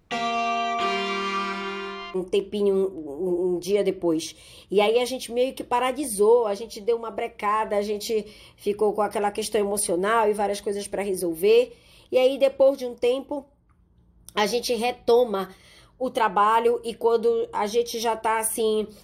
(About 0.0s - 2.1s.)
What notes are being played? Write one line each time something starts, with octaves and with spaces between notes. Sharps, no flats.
A#3 G4 D6
G3 F4 G4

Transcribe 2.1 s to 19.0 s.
Um tempinho, um, um, dia depois. E aí a gente meio que paralisou, a gente deu uma brecada, a gente ficou com aquela questão emocional e várias coisas para resolver. E aí depois de um tempo, a gente retoma o trabalho e quando a gente já tá assim